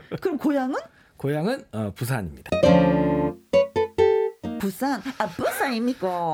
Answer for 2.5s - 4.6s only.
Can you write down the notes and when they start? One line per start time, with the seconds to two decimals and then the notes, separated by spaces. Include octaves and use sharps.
2.52 D#5
2.63 D2 D3 F3 A3 C#4 C5 D5
3.53 B4 C#5
3.76 A4 B4
3.98 G4 A4
4.44 A#3 D#4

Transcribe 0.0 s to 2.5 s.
그럼 고향은? 고향은 어, 부산입니다.